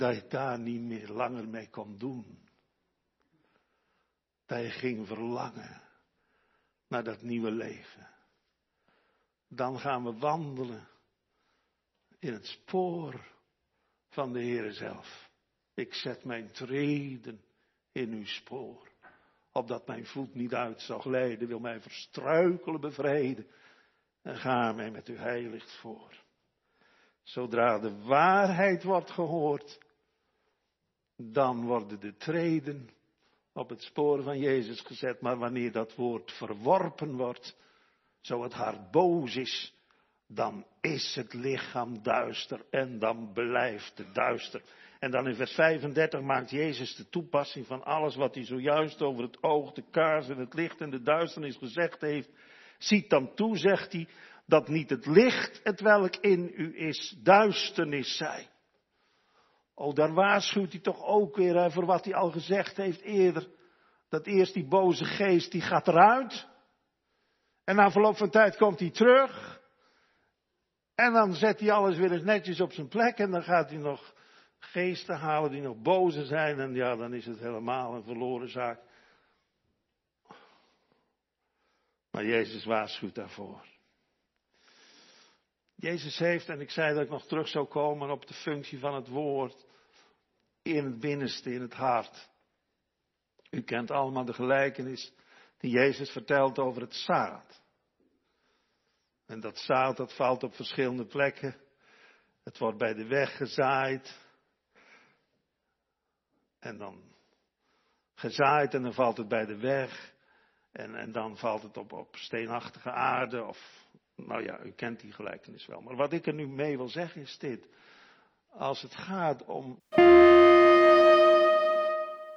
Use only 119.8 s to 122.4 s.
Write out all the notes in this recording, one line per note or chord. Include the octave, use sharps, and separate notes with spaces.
F4 D#5